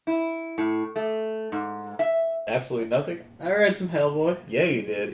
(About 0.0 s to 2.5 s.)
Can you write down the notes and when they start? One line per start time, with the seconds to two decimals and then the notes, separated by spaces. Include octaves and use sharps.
0.07 E4
0.58 A2
0.96 A3
1.52 G#2
1.99 E5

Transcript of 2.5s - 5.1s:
Absolutely nothing. I read some Hellboy. Yeah, you did.